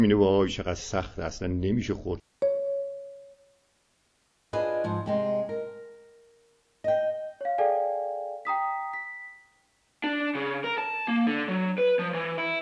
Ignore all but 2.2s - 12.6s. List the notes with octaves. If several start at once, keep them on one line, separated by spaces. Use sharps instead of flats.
C#5
D4 F4 G#4 B4 D#5
G#2 F3
C3 G#3 C4
A#4
D#5 G5
C#5 F5
G#4 A4 D5 F5 G5 G#5
G5 A#5 D#6 B6
B6
D4
C#3
A#4
A5
A#3
D3
F#3
B4
F3
E3
E4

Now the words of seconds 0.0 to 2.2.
میگه وای چقدر سخت. اصلا نمیشه خورد.